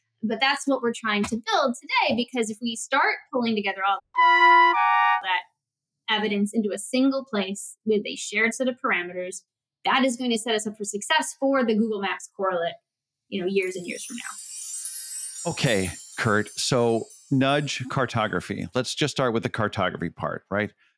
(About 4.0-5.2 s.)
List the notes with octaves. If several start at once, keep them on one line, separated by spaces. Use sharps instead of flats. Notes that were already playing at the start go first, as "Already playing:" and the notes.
F4 B5
F#5 G#5 A#5 D6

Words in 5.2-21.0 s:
that evidence into a single place with a shared set of parameters, that is going to set us up for success for the Google Maps correlate, you know, years and years from now. Okay, Kurt. So nudge cartography. Let's just start with the cartography part, right?